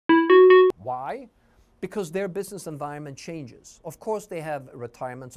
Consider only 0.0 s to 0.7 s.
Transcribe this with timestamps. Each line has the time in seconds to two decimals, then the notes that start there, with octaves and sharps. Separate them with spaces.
0.09 E4
0.30 F#4
0.50 F#4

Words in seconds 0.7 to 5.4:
Why? Because their business environment changes. Of course, they have retirements.